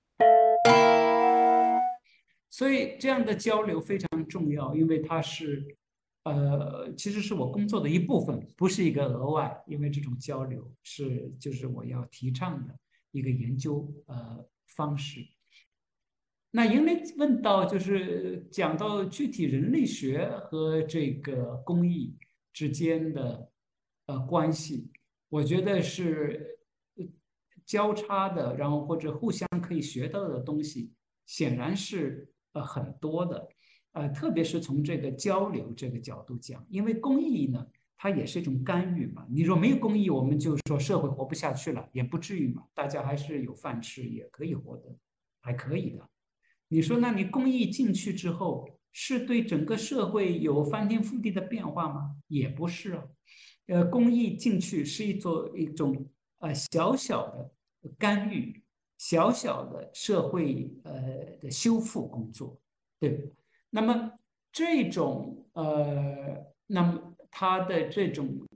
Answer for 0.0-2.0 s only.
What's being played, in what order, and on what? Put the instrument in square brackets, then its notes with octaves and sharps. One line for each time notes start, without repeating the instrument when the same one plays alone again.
[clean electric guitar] A4 E5 [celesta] F5
[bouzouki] A#3 E4 [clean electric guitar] A#4 G5
[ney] F#5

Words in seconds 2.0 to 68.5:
所以这样的交流非常重要，因为它是，呃，其实是我工作的一部分，不是一个额外。因为这种交流是就是我要提倡的一个研究呃方式。那因为问到就是讲到具体人类学和这个工艺之间的呃关系，我觉得是交叉的，然后或者互相可以学到的东西，显然是。呃，很多的，呃，特别是从这个交流这个角度讲，因为工艺呢，它也是一种干预嘛。你说没有公益，我们就说社会活不下去了，也不至于嘛，大家还是有饭吃，也可以活得还可以的。你说，那你公益进去之后，是对整个社会有翻天覆地的变化吗？也不是啊。呃，公益进去是一座一种呃小小的干预。小小的社会呃的修复工作，对那么这种呃，那么他的这种